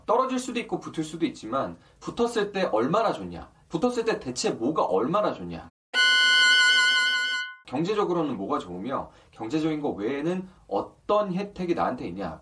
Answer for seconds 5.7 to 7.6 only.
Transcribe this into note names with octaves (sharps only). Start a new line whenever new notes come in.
C6 F#6